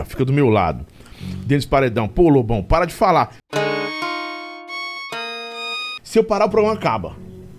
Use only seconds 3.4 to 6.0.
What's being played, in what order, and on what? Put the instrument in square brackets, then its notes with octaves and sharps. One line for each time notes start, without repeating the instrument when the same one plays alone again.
[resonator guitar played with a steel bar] D3 G#3 [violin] D#4 C#6
[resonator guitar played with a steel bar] F4
[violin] C#6
[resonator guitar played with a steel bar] A#3 [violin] D#6
[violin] D#6